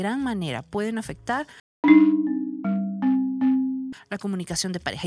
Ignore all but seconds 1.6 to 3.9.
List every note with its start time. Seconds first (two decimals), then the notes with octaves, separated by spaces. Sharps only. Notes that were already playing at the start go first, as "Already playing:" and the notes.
1.84 D4
1.88 G3 D#4
2.27 C4
2.64 G3
3.02 C4
3.41 C4